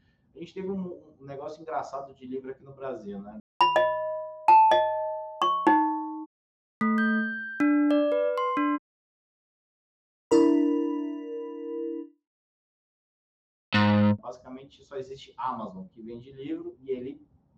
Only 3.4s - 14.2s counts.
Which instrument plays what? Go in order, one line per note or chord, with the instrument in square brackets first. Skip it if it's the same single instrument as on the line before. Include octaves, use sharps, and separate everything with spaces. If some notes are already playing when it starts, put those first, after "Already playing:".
[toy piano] B5
D#5
A5
D#5
C#6
D#4
[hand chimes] A3
G6
D4
D5
B4
C6
D4
[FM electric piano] D4 E4 A#4 B5
[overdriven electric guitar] G#2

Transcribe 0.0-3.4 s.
A gente teve um, um, negócio engraçado de livro aqui no Brasil, né?